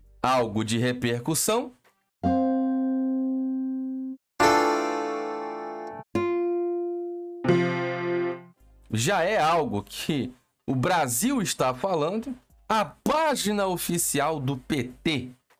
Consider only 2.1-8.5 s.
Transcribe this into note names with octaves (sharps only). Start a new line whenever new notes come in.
C4 C5 F5
E3 A3 D4 F4 A4 G5
F4
C3 F3